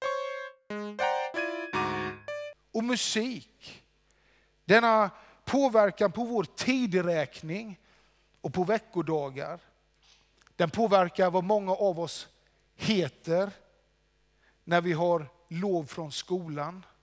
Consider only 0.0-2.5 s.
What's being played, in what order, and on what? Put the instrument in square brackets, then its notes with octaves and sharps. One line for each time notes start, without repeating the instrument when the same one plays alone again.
[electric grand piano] C5 C#5 C#6
G#3
C5 D5 F#5 G5 A#5
E4 F4 D5 G#6 D#7
D2 G#2 F#4 A#5 D6 D#7
D5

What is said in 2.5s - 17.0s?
och musik. Den har påverkan på vår tideräkning och på veckodagar. Den påverkar vad många av oss heter när vi har lov från skolan,